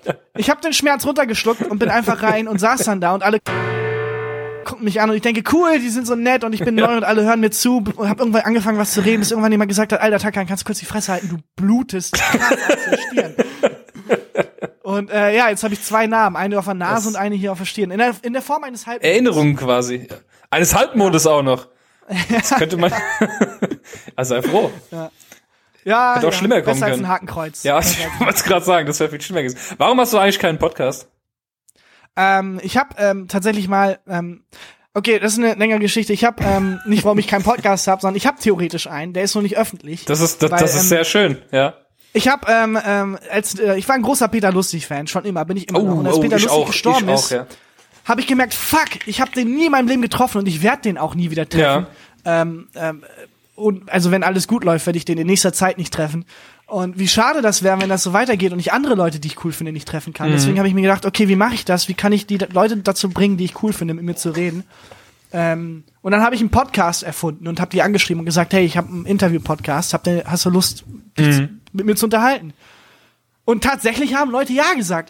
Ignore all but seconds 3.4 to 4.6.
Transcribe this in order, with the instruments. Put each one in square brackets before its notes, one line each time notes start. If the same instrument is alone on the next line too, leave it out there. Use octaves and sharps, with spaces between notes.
[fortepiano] A#1 A#2 F#3 [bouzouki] D3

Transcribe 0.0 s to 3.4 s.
Ich habe den Schmerz runtergeschluckt und bin einfach rein und saß dann da und alle